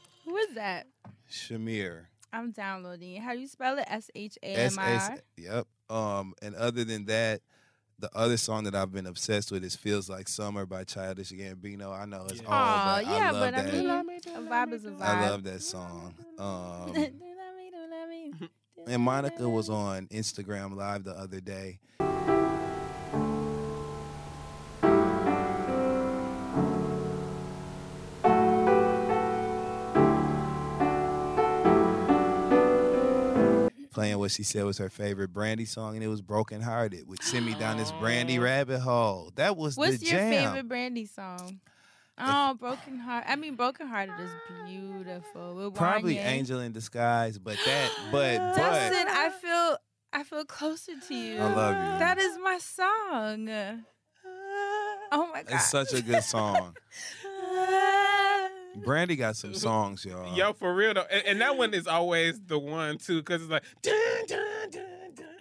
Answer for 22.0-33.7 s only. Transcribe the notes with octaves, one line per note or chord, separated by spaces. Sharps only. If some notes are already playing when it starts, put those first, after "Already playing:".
Already playing: F#2 D3 F#3 E4 F#4 G4
E4 G4
D2 D3 A3
G2 F#3 A3 E4 G4
D4 F#4
C4
F#2 D3 F#3 A3
A2 F#3 A3 F#4 A4
G4 B4
F#4 A4
D2 D3 F#3 A3 E4 G4
D4 F#4
F#4 A4
G2 F#3 A3 E4 G4
D4 F#4
B3 D4
C4
A2 E3 G3 B3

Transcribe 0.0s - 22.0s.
Who is that? Shamir. I'm downloading it. How do you spell it? S H A M I. Yep. Um, and other than that, the other song that I've been obsessed with is "Feels Like Summer" by Childish Gambino. I know it's Yeah. all, Oh but yeah, I love but that. I mean, a vibe is a vibe. I love that song. Um, Don't me, don't me. and Monica was on Instagram Live the other day